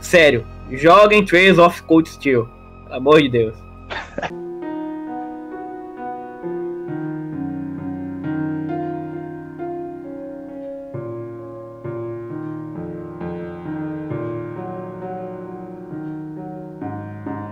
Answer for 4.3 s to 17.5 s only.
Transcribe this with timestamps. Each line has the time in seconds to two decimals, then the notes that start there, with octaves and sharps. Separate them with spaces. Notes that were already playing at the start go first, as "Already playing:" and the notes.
Already playing: F3 B3
4.62 D#4
5.07 B3
5.52 F#4
5.97 B3
6.43 F3
6.88 D#3
7.32 F#2
7.78 F#2
8.24 D#3
8.69 F4
9.13 F4
9.59 F4
10.04 C#4
10.49 C#4
10.94 A#2
11.39 C#4
11.84 A#2
12.30 D#3
12.75 F2
13.21 F2
13.65 D#3
14.10 A#2
14.56 F#3
15.02 F#3
15.46 F#3
15.91 D#3
16.37 F#3
16.81 G#2
17.26 G#2